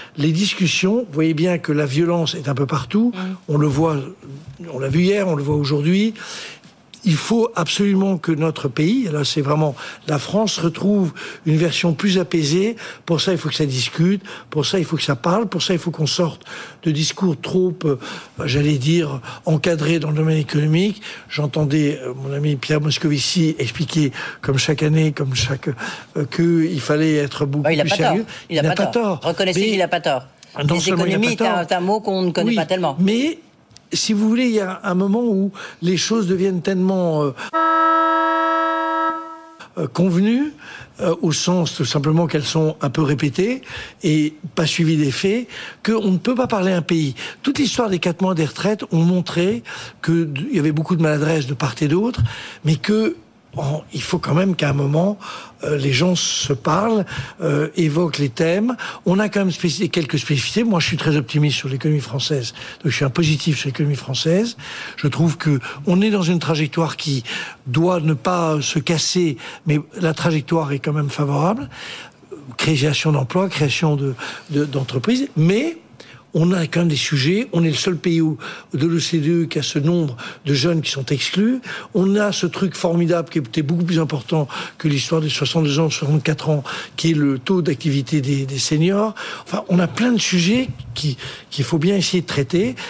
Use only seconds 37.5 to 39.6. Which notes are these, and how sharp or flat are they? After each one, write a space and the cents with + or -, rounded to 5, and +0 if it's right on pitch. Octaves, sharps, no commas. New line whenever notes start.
E4 -10 C#5 +0 A#5 +25